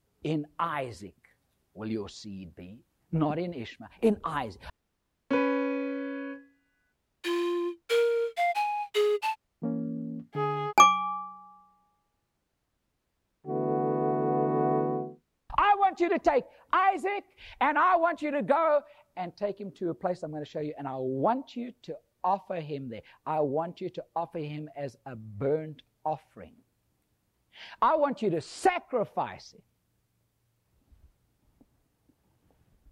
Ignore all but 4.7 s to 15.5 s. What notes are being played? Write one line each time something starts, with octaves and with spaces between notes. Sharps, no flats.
C#4 B4
F4
A#4
F5
G#5
G#4
A5
E3 A#3 C#4
D3 G#4
G#5 D6
D3 E3 A3 B3 F#4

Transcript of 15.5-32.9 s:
I want you to take Isaac and I want you to go and take him to a place I'm going to show you, and I want you to offer him there. I want you to offer him as a burnt offering. I want you to sacrifice him.